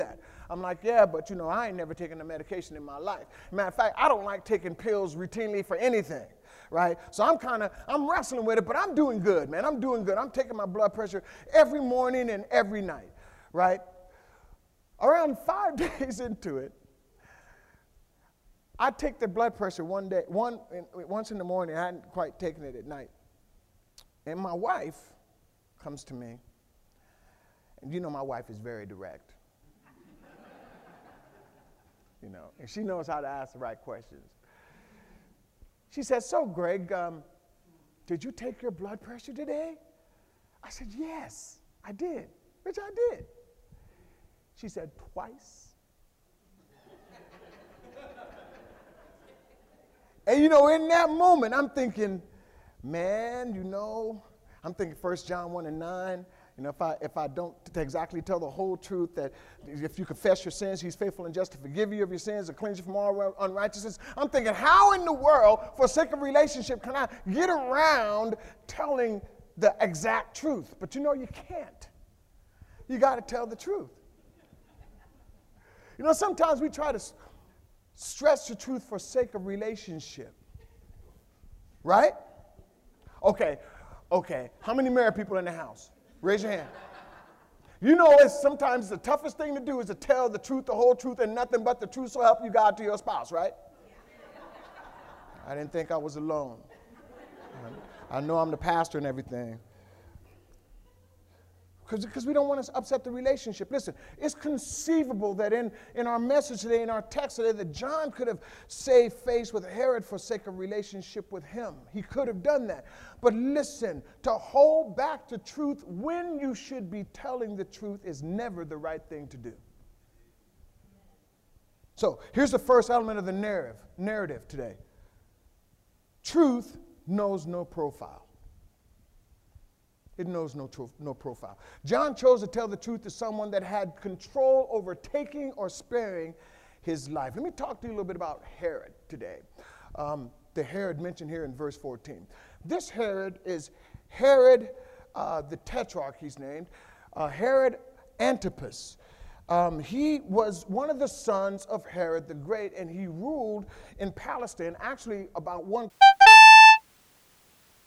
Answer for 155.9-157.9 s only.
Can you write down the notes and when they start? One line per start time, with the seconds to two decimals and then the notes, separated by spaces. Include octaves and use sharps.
156.01 G5
156.21 G5
156.26 A5